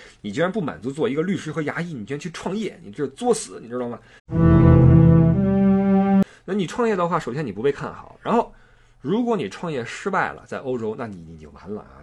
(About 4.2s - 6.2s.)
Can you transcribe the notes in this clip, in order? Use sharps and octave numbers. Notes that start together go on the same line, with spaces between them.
F1 E2 C3 E3
E3
G3